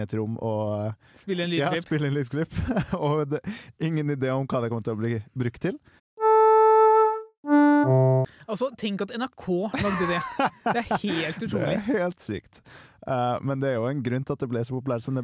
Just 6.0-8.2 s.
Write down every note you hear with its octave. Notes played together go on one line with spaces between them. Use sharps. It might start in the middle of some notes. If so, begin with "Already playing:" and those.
A4
D4
C3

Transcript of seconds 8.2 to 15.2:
Altså, Tenk at NRK lagde det! Det er helt utrolig. Det er helt sykt. Uh, men det er jo en grunn til at det ble så populært som det